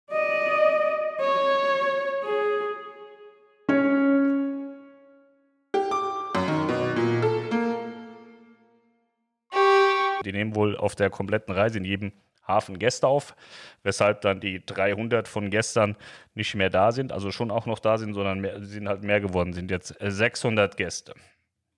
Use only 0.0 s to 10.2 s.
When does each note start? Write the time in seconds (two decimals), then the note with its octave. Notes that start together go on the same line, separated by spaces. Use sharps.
0.11 D5 D#5
1.21 C#5
2.24 G#4
3.69 C#4 C#5
5.74 G4
5.91 D6
6.35 F#2
6.48 D#3
6.68 B2
6.96 A#2
7.22 A4
7.51 A#3
9.53 G4 C#6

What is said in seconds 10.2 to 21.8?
Die nehmen wohl auf der kompletten Reise in jedem Hafen Gäste auf, weshalb dann die 300 von gestern nicht mehr da sind, also schon auch noch da sind, sondern mehr, sind halt mehr geworden, sind jetzt 600 Gäste.